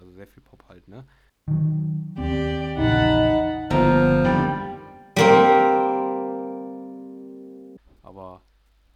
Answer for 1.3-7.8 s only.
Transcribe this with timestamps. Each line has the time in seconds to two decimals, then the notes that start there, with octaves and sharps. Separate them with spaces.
1.48 D#3 F#3
2.18 D#2 C4 G4 D5
2.77 A#1 E2 C#3 D#4 F#5 A5 B5
3.70 G1 F3 A#3 B3 A#4
4.24 F2 D3 D#3 G3
5.16 G3 A#3 C4